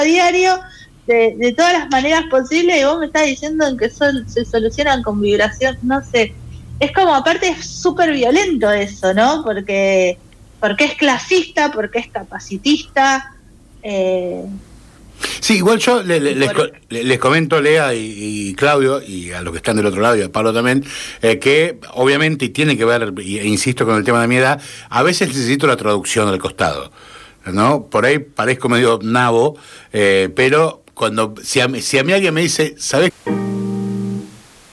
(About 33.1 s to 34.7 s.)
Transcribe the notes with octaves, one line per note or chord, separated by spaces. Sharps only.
A#2 G3 A3 D#4 G4 A#4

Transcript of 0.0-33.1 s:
diario de, de todas las maneras posibles y vos me estás diciendo que son, se solucionan con vibración, no sé. Es como, aparte, es súper violento eso, ¿no? Porque, porque es clasista, porque es capacitista. Eh, Sí, igual yo les, comento, Lea y, Claudio, y a los que están del otro lado, y a Pablo también, eh, que obviamente, y tiene que ver, e insisto con el tema de mi edad, a veces necesito la traducción al costado. ¿no? Por ahí parezco medio nabo, eh, pero cuando si a, si a, mí alguien me dice, ¿sabes